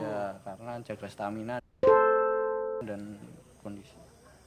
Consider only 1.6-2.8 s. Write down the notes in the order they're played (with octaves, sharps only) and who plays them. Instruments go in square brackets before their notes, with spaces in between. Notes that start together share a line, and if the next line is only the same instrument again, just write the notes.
[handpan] A4 C5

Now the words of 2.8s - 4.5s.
dan kondisi.